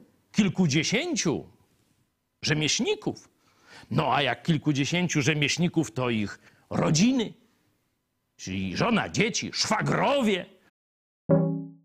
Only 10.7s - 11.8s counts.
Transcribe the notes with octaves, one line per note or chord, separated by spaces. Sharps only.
E3 G3 C#4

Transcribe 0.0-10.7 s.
kilkudziesięciu rzemieślników. No a jak kilkudziesięciu rzemieślników, to ich rodziny, czyli żona, dzieci, szwagrowie,